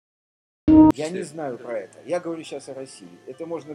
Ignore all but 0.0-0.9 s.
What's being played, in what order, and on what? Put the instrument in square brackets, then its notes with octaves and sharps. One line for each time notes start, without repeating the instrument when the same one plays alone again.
[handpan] D#4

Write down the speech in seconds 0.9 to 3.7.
числе. Я не знаю Да. про это. Я говорю сейчас о России. Это можно